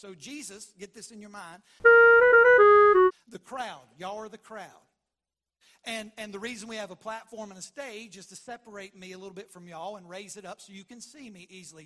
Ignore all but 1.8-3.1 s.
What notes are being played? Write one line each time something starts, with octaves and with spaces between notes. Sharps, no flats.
A#4
B4
A#4
B4
G#4
F#4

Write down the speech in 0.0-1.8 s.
So Jesus, get this in your mind,